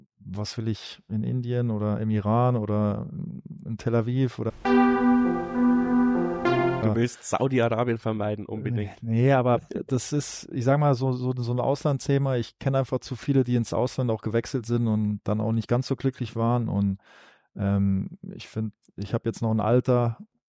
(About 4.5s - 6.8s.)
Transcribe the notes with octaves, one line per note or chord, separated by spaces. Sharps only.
B3 G4
B3
F3
B3
B3
F3
C3 F4